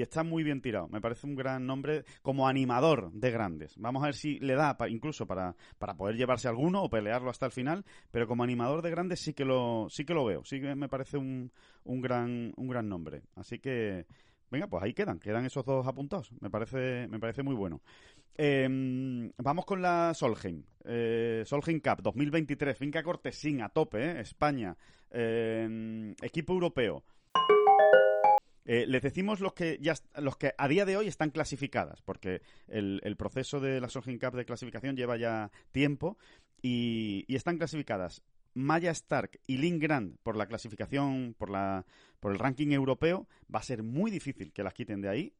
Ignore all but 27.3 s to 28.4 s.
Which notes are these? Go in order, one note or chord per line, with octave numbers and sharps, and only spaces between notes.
C6
G#4
G5
D#5
C5
G#5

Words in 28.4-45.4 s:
Eh, les decimos los que ya los que a día de hoy están clasificadas, porque el, el proceso de la Solheim Cup de clasificación lleva ya tiempo y, y están clasificadas Maya Stark y Lynn Grant por la clasificación, por la, por el ranking europeo, va a ser muy difícil que las quiten de ahí.